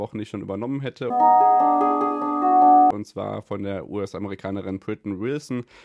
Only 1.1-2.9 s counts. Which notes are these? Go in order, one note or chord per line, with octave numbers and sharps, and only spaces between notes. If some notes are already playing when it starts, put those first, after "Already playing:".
Already playing: G#3 B3 G#4
D#4
G#4
D4
G#4
G#4
D4
F#4
D4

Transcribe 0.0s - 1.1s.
Wochen nicht schon übernommen hätte.